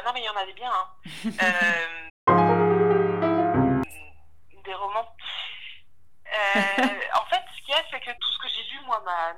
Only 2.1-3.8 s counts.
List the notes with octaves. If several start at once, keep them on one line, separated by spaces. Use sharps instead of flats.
G#2 F3 C6
G#5
A#4
G#4
G4
G#4
G4
E4
F4
C#2 C3 G3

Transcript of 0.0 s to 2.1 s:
Non, mais il y en avait bien. Hein.